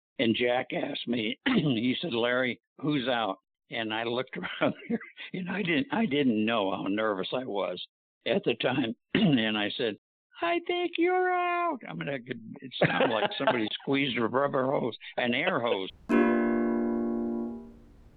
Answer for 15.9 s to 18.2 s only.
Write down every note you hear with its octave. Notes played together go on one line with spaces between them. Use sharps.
A#3 D4 F4 G4 B4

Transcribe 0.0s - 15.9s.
And Jack asked me, he said, Larry, who's out? And I looked around and I didn't I didn't know how nervous I was at the time. and I said, I think you're out. I mean, I could, it sounded like somebody squeezed a rubber hose, an air hose